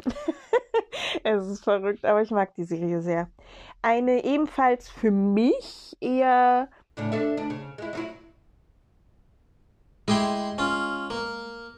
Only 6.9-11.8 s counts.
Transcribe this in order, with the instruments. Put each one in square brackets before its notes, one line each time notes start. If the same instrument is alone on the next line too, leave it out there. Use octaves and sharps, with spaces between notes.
[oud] A2 C#3 D4
D4 A4 E5
D2 D4
C#3
G#3 E4
F#3 D#4 E4
[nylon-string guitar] G#3 [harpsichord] E4 G4 C6
[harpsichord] C#4 F4
A#3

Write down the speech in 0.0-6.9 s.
es ist verrückt, aber ich mag die Serie sehr. Eine ebenfalls für mich eher